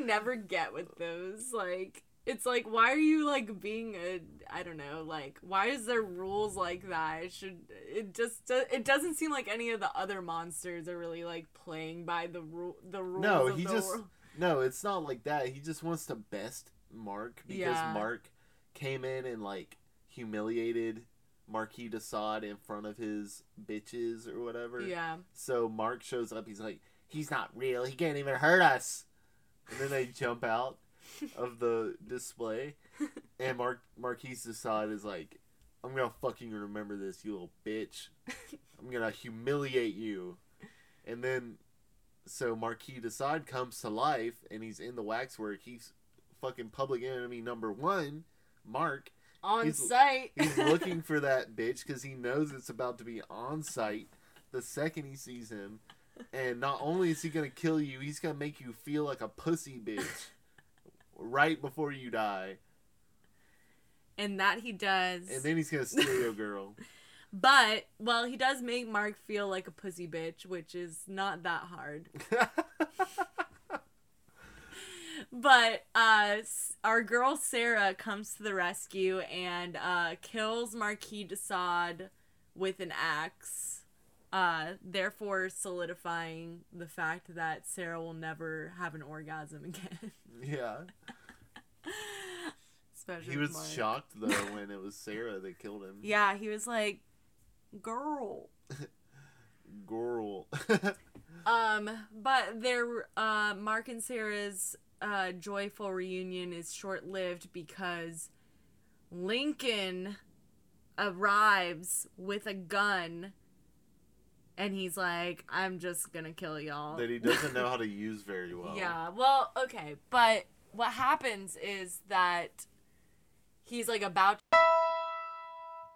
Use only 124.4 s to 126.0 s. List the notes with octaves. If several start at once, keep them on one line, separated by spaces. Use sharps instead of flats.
E5 B5 E6 B6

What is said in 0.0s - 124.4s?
I never get with those. Like, it's like, why are you like being a? I don't know. Like, why is there rules like that? It should. It just. do- It doesn't seem like any of the other monsters are really like playing by the rule. The rules. No, of he the just world. no. It's not like that. He just wants to best Mark because Yeah. Mark came in and like humiliated Marquis de Sade in front of his bitches or whatever. Yeah. So Mark shows up. He's like, he's not real. He can't even hurt us. And then they jump out of the display, and Mark Marquis de Sade is like, "I'm gonna fucking remember this, you little bitch. I'm gonna humiliate you." And then, so Marquis de Sade comes to life, and he's in the waxwork. He's fucking public enemy number one, Mark. On He's- sight. He's looking for that bitch because he knows it's about to be on sight the second he sees him. And not only is he gonna kill you, he's gonna make you feel like a pussy bitch right before you die. and that he does. And then he's gonna steal your girl. but well, he does make Mark feel like a pussy bitch, which is not that hard. But uh, our girl Sarah comes to the rescue and uh, kills Marquis de Sade with an axe, uh, therefore solidifying the fact that Sarah will never have an orgasm again. yeah. Especially He was Mark. shocked though when it was Sarah that killed him. Yeah, he was like, "Girl." Girl. Um, but their uh, Mark and Sarah's uh, joyful reunion is short lived because Lincoln arrives with a gun and he's like, I'm just gonna kill y'all. that he doesn't know how to use very well. Yeah, well, okay, but what happens is that he's like about